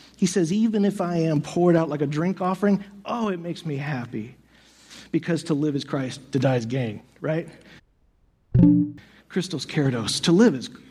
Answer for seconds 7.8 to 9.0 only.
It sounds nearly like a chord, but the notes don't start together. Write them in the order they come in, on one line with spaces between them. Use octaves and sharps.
B2 F3 D4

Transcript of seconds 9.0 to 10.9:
Christos Keratos. To live is